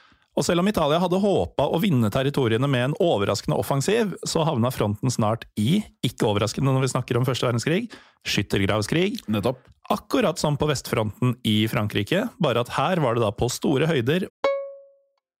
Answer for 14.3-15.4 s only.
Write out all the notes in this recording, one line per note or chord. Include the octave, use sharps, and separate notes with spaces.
C#5